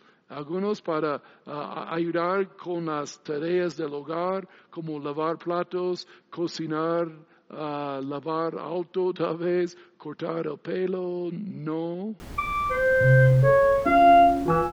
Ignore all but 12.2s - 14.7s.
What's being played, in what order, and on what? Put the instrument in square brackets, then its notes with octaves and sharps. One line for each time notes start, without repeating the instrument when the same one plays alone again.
[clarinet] D6
C5
[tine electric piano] C3
[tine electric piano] A4 [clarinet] C#5
[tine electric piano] C#4 F4 [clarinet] F5
[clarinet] E3 [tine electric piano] F4 G#5 E6